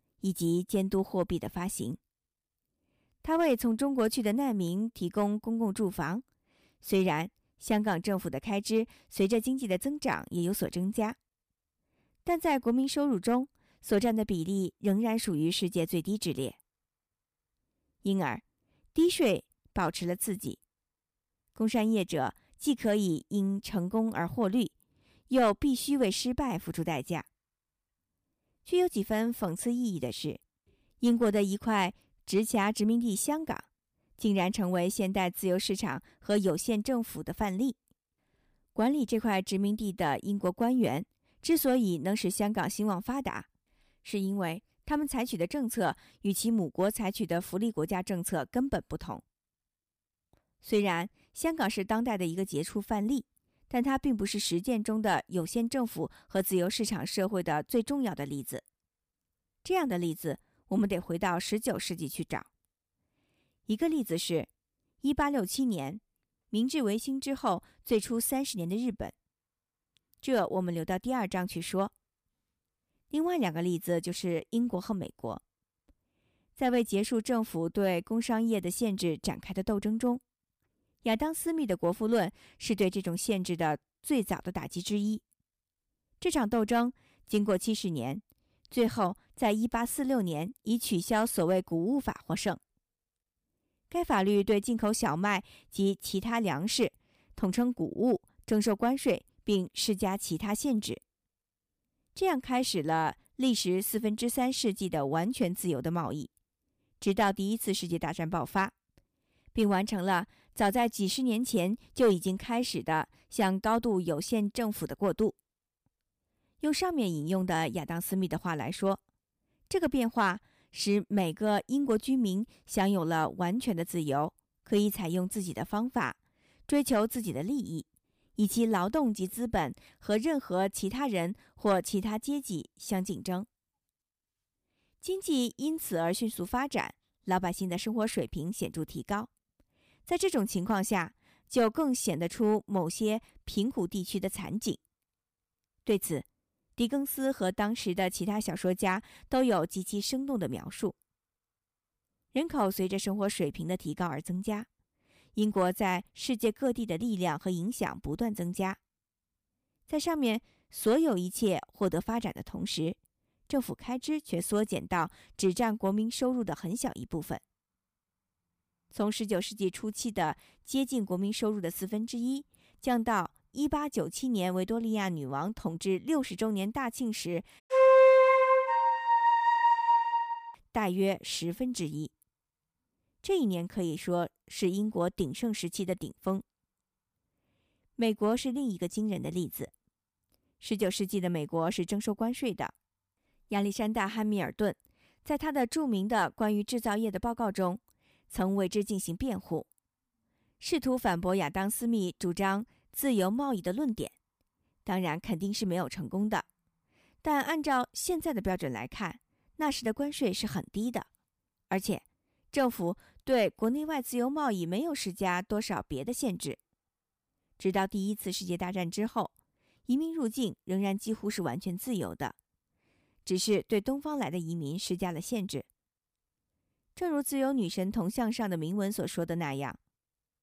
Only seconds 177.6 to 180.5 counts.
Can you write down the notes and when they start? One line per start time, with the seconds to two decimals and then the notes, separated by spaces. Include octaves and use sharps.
177.71 C5
178.67 A#5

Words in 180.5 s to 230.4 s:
大约十分之一。这一年可以说是英国鼎盛时期的顶峰。美国是另一个惊人的例子。十九世纪的美国是征收关税的。亚历山大·汉密尔顿在他的著名的关于制造业的报告中，曾为之进行辩护，试图反驳亚当·斯密主张自由贸易的论点。当然肯定是没有成功的，但按照现在的标准来看，那时的关税是很低的，而且政府对国内外自由贸易没有施加多少别的限制。直到第一次世界大战之后，移民入境仍然几乎是完全自由的，只是对东方来的移民施加了限制。正如自由女神铜像上的铭文所说的那样